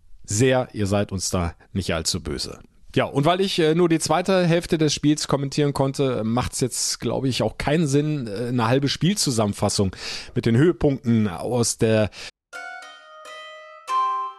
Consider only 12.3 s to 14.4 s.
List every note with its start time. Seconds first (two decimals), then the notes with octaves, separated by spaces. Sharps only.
12.53 F5 F#5
12.82 D#5
13.25 D#5 E5
13.88 G4 C6 D6 E6